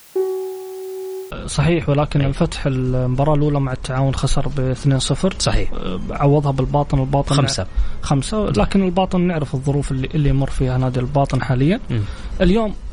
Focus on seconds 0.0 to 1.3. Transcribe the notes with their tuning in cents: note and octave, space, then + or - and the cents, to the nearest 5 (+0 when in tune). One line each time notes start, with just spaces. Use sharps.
F#4 +35 G#5 +0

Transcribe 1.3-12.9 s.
صحيح ولكن الفتح المباراة الأولى مع التعاون خسر ب 2-0 صحيح. آه، عوضها بالباطن الباطن خمسة. خمسة. لكن الباطن نعرف الظروف اللي, اللي يمر فيها نادي الباطن حاليا. مم. اليوم